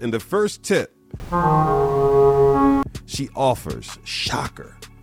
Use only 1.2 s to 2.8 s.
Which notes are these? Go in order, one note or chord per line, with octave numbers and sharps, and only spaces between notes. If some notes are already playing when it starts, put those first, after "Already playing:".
F3
D#3
C#3
C#3
C#3
C#3
C#4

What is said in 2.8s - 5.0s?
she offers, shocker,